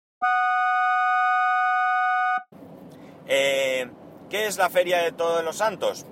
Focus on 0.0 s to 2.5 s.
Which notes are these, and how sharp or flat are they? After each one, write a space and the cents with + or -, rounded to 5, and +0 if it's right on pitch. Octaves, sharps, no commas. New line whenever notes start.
F#5 +0 D#6 -10